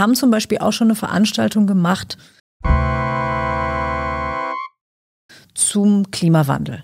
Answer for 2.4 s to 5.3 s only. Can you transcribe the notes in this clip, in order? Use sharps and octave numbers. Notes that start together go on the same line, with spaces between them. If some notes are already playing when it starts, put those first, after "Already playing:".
D2 C3 C4 E4 B4 C6 C#6